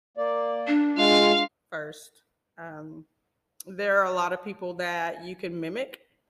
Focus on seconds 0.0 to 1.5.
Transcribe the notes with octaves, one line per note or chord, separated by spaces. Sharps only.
A#3 D5
D4
G#3 F4 F5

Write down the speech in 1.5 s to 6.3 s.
first. Um, there are a lot of people that you can mimic